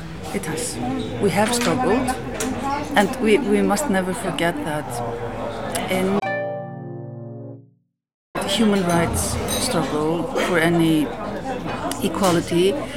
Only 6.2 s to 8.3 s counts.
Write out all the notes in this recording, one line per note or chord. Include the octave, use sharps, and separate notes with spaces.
A#2 C#3 F3 D5 G5